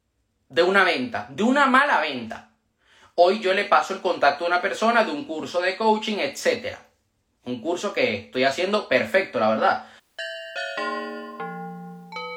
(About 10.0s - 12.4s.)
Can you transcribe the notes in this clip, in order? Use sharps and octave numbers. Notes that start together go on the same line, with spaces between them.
E5 G6 A6 A#6 F7
C#5 E5 F5 F#6 A6
A#3 D#4 G#4 C6 A6 F#7
F3
B4 A5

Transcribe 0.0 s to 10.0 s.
de una venta, de una mala venta. Hoy yo le paso el contacto a una persona de un curso de coaching, etc. Un curso que estoy haciendo perfecto, la verdad.